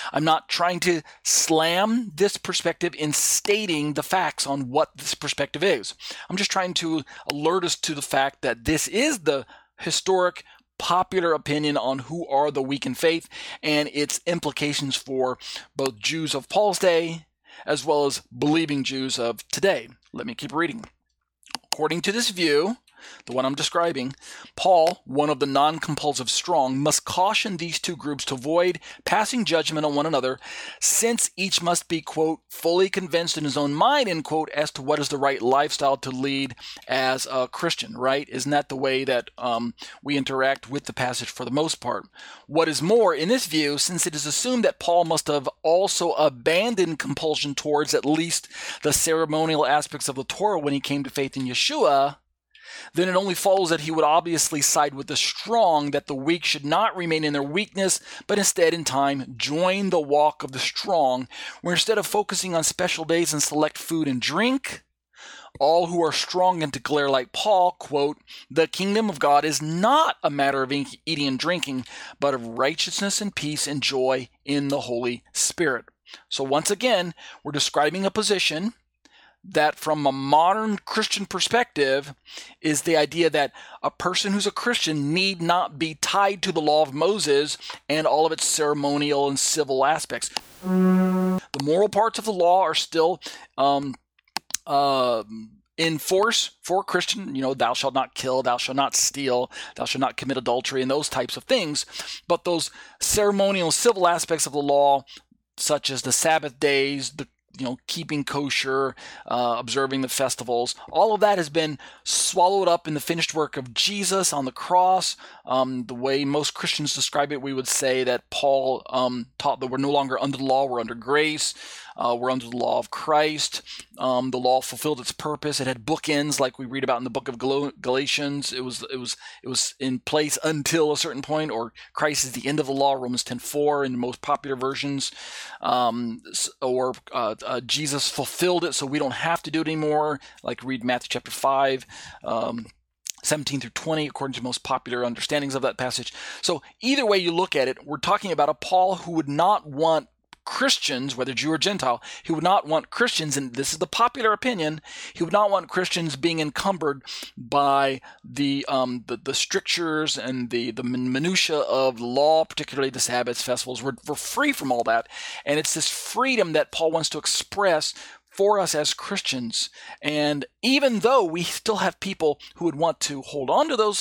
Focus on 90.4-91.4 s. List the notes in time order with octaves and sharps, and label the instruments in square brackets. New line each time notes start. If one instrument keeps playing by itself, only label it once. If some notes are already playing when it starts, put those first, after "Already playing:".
[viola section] F#3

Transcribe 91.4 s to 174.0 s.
The moral parts of the law are still um, uh, in force for Christian, you know, thou shalt not kill, thou shalt not steal, thou shalt not commit adultery, and those types of things. But those ceremonial, civil aspects of the law, such as the Sabbath days, the you know, keeping kosher, uh, observing the festivals. All of that has been swallowed up in the finished work of Jesus on the cross. Um, the way most Christians describe it, we would say that Paul um, taught that we're no longer under the law, we're under grace. Uh, we're under the law of Christ. Um, the law fulfilled its purpose. It had bookends, like we read about in the book of Gal- Galatians. It was it was it was in place until a certain point, or Christ is the end of the law. Romans ten four in the most popular versions, um, or uh, uh, Jesus fulfilled it, so we don't have to do it anymore. Like read Matthew chapter five. Um, 17 through 20, according to most popular understandings of that passage. So, either way you look at it, we're talking about a Paul who would not want Christians, whether Jew or Gentile, he would not want Christians, and this is the popular opinion, he would not want Christians being encumbered by the um, the, the strictures and the the minutia of law, particularly the Sabbaths, festivals. We're, we're free from all that, and it's this freedom that Paul wants to express for us as Christians. And even though we still have people who would want to hold on to those